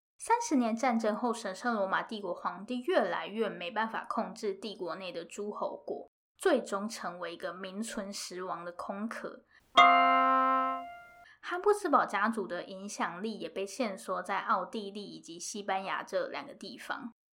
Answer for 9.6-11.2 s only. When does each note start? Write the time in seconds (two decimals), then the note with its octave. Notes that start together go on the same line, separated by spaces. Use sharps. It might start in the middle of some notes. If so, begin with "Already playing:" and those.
9.77 C4 F5 C#6 D#6 C7